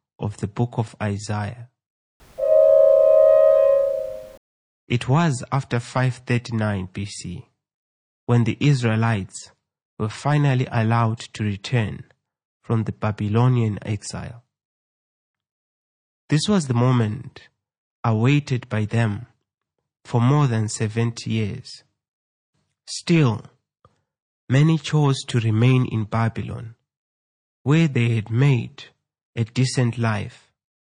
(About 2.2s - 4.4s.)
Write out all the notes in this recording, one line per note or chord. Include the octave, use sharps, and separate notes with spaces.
C5 C#5 D#5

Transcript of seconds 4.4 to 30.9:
It was after 539 BC when the Israelites were finally allowed to return from the Babylonian exile. This was the moment awaited by them for more than 70 years. Still, many chose to remain in Babylon, where they had made a decent life